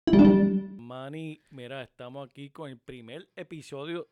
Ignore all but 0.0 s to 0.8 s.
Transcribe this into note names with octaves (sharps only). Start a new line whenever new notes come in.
E4
G3
D4
G3